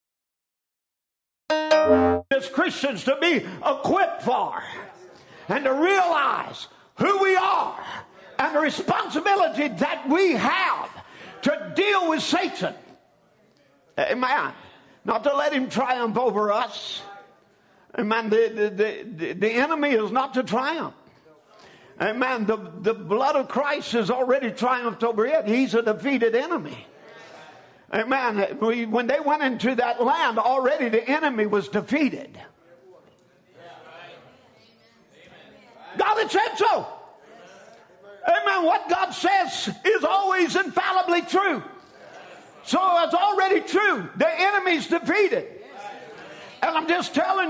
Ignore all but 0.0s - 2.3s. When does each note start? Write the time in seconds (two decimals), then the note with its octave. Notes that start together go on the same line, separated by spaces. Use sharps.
1.50 D#4
1.71 G3 D#4 D#5
1.86 F2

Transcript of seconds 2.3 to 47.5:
as Christians to be equipped for and to realize who we are and the responsibility that we have to deal with Satan. Amen. Not to let him triumph over us. Amen. The, the, the, the enemy is not to triumph. Amen. The, the blood of Christ has already triumphed over it. He's a defeated enemy. Amen. When they went into that land, already the enemy was defeated. God had said so. Amen. What God says is always infallibly true. So it's already true. The enemy's defeated. And I'm just telling